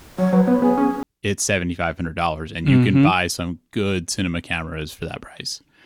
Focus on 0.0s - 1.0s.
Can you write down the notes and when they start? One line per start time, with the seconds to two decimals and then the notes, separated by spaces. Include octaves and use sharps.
0.18 F#3 C#5
0.33 F#3 B4
0.42 C#5
0.47 B3 B4
0.62 B3 G#4
0.77 C#4